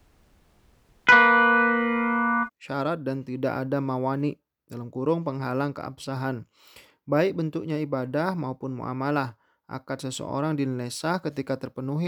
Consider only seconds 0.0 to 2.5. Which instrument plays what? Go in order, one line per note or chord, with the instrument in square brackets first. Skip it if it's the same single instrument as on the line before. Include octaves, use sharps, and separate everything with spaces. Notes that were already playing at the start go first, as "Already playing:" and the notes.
[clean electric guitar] A#3 B4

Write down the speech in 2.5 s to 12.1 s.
syarat dan tidak ada mawani dalam kurung penghalang keabsahan. Baik bentuknya ibadah maupun muamalah, akad seseorang dinilai sah ketika terpenuhi